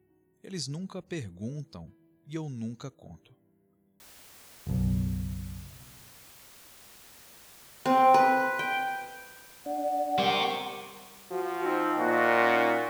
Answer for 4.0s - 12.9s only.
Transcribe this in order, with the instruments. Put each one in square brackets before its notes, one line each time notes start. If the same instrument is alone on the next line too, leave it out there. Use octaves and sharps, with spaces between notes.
[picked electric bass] F#1 B1
[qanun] C4
B4
G5
[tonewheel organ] D4 [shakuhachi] F#5
[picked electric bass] G3 [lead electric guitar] C4 G4 [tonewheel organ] A#4 C#6
[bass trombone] F3 [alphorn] F#4
[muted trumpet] C4 [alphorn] D#4
[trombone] A#2 [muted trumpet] F#4
[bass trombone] C#4